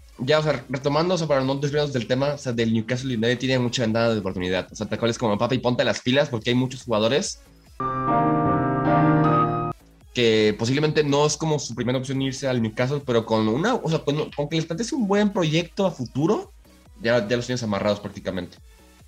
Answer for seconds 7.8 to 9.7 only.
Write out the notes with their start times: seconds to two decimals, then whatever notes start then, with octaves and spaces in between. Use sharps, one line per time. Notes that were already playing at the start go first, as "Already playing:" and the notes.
Already playing: C3 D6
8.06 D#3 A#3 D4
8.45 C3
8.85 D#3 A#3 D4
9.24 A#2 D#6